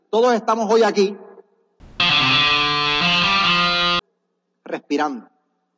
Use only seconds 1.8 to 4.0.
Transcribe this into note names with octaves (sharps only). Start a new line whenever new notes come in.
F3
D3
C3
D3
F3
G3
F3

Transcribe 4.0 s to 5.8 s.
respirando.